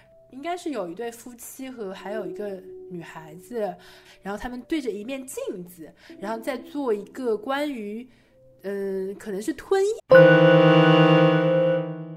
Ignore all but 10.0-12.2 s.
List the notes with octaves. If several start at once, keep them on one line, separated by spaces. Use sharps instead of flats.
D#3 E3 C5 F#6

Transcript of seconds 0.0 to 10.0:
应该是有一对夫妻和还有一个女孩子，然后他们对着一面镜子，然后再做一个关于，嗯，可能是吞